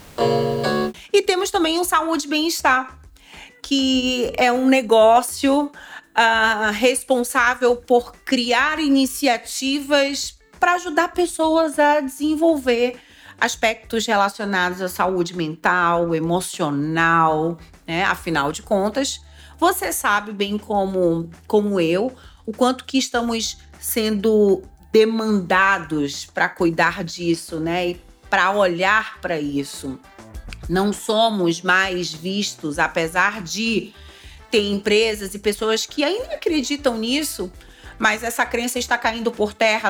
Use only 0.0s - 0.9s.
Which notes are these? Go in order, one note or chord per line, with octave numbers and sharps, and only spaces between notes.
A#2 C#3
D2 F#4 C#5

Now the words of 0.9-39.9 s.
E temos também o Saúde e Bem-Estar, que é um negócio uh, responsável por criar iniciativas para ajudar pessoas a desenvolver aspectos relacionados à saúde mental, emocional, né? Afinal de contas, você sabe bem como, como eu o quanto que estamos sendo demandados para cuidar disso, né? E para olhar para isso. Não somos mais vistos, apesar de ter empresas e pessoas que ainda acreditam nisso, mas essa crença está caindo por terra.